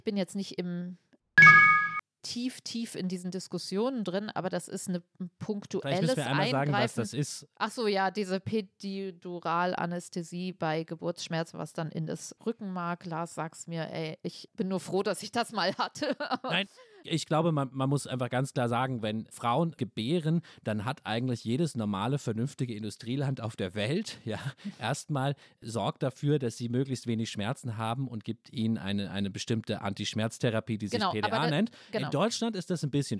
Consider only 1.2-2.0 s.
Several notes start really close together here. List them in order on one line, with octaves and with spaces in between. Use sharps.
G#6 C#7 D#6